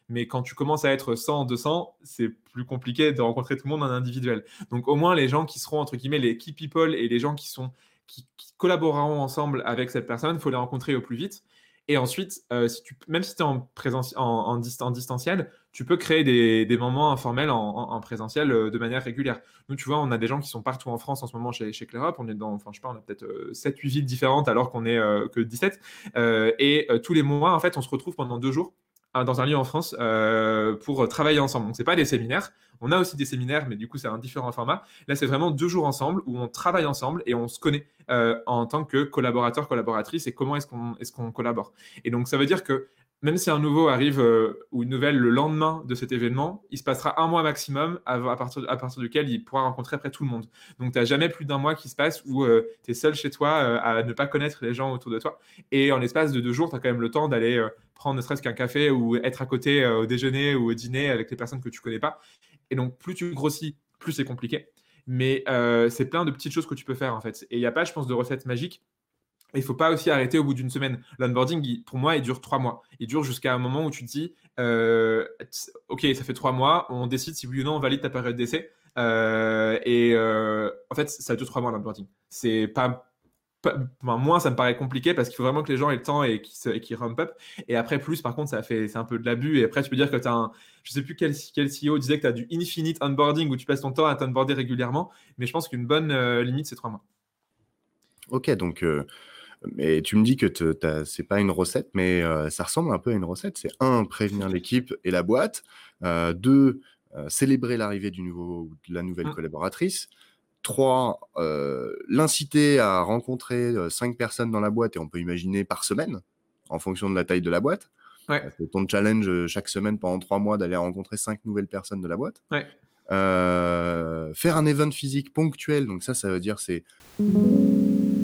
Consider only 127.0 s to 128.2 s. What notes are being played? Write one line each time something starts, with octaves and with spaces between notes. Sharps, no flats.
G#3
F#3
G#3
B3
C#4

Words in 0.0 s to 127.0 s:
Mais quand tu commences à être 100, 200, c'est plus compliqué de rencontrer tout le monde en individuel. Donc, au moins, les gens qui seront, entre guillemets, les key people et les gens qui sont, qui, qui collaboreront ensemble avec cette personne, faut les rencontrer au plus vite. Et ensuite, euh, même si tu es en, distanciel, tu peux créer des, moments informels en, en, présentiel euh, de manière régulière. Nous, tu vois, on a des gens qui sont partout en France en ce moment chez, chez. On est dans, enfin, je sais pas, on a peut-être 7, euh, 8 villes différentes alors qu'on est que 17. et tous les mois, en fait, on se retrouve pendant deux jours dans un lieu en France euh, pour travailler ensemble. Donc c'est pas des séminaires. On a aussi des séminaires, mais du coup c'est un différent format. Là c'est vraiment deux jours ensemble où on travaille ensemble et on se connaît euh, en tant que collaborateur collaboratrice et comment est-ce qu'on est-ce qu'on collabore. Et donc ça veut dire que même si un nouveau arrive euh, ou une nouvelle le lendemain de cet événement, il se passera un mois maximum à, partir, duquel il pourra rencontrer après tout le monde. Donc, tu n'as jamais plus d'un mois qui se passe où euh, tu es seul chez toi euh, à ne pas connaître les gens autour de toi. Et en l'espace de deux jours, tu as quand même le temps d'aller prendre ne serait-ce qu'un café ou être à côté au déjeuner ou au dîner avec les personnes que tu connais pas. Et donc, plus tu grossis, plus c'est compliqué. Mais c'est plein de petites choses que tu peux faire en fait. Et il n'y a pas, je pense, de recette magique il faut pas aussi arrêter au bout d'une semaine. L'onboarding, pour moi, il dure trois mois. Il dure jusqu'à un moment où tu te dis, euh, ok, ça fait trois mois, on décide si oui ou non on valide ta période d'essai. Euh, et euh, en fait, ça dure trois mois l'onboarding. C'est pas, moins, ça me paraît compliqué parce qu'il faut vraiment que les gens aient le temps et qu'ils qu ramp up. Et après, plus, par contre, ça fait, c'est un peu de l'abus. Et après, tu peux dire que tu as un, je sais plus quel, quel CEO disait que tu as du infinite onboarding où tu passes ton temps à t'onboarder régulièrement. Mais je pense qu'une bonne limite, c'est trois mois. Ok, donc mais tu me dis que c'est pas une recette, mais euh, ça ressemble un peu à une recette. C'est un, prévenir l'équipe et la boîte. Euh, deux, euh, célébrer l'arrivée du nouveau, de la nouvelle mmh. collaboratrice. Trois, l'inciter à rencontrer cinq personnes dans la boîte et on peut imaginer par semaine, en fonction de la taille de la boîte. Ouais. C'est ton challenge chaque semaine pendant trois mois d'aller rencontrer cinq nouvelles personnes de la boîte. Ouais. faire un event physique ponctuel, donc ça, ça veut dire c'est